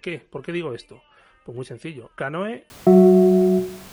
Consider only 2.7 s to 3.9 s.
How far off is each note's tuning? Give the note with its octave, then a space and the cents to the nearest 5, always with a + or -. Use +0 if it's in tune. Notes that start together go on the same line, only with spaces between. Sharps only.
F#3 +35 F#4 -15 E5 +0